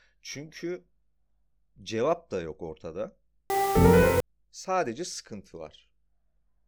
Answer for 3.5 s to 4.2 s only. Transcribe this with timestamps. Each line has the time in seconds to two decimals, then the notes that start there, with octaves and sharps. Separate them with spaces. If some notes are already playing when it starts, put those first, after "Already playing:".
Already playing: G4
3.75 F#1 F2 C3 A4
3.84 A#4
3.93 B4
4.03 C5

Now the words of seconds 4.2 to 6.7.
Sadece sıkıntı var.